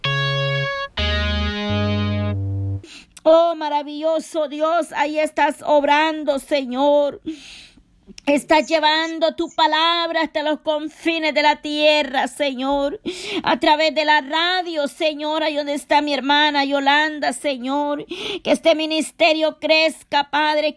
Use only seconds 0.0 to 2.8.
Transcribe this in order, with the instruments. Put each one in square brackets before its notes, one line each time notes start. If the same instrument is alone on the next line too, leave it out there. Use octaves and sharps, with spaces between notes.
[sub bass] C#3 [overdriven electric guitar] C#5
[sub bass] D#2 [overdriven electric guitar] G#3
[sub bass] G2